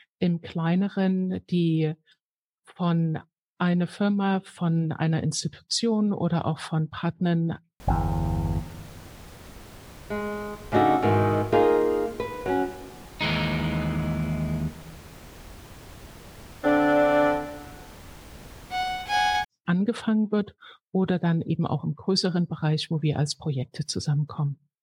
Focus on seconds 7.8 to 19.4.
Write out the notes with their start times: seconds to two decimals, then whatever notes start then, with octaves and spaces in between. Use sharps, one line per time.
7.88 G1 E2
10.10 G#3
10.72 C#3 D4 D#4 F#4 A4
11.03 G#2 B2 D#3 E3
11.52 A#3 D#4 F4 G#4 A#4
12.20 B4
12.46 F#3 C#4
13.21 D#2 E3 G#3 D#4
16.64 D3 C4 D4
18.71 F#5
19.07 F#5 G#5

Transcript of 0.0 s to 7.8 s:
im kleineren, die von einer Firma, von einer Institution oder auch von Partnern